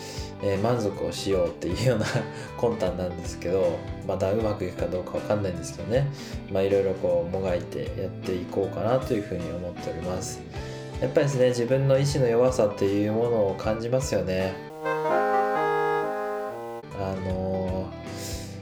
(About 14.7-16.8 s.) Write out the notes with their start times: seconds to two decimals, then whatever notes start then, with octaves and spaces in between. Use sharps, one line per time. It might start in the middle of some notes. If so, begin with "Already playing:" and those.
Already playing: D#3
14.85 C5
15.04 D#4
15.09 G#3 C4 F4
15.33 G4
15.55 D#3 G#4
16.02 G#3 C4
16.48 A#2